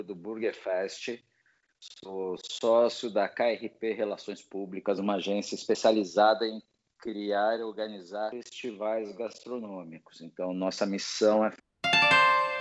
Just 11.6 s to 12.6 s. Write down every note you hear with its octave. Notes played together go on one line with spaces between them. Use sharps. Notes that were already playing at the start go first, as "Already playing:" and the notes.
F5
A5
D5
C5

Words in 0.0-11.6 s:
do Burger Fest, sou sócio da KRP Relações Públicas, uma agência especializada em criar e organizar festivais gastronômicos. Então, nossa missão é